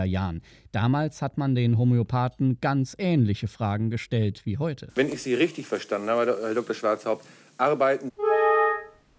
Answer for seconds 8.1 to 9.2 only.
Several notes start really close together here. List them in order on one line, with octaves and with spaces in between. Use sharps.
G#4 A4 G#5 D#5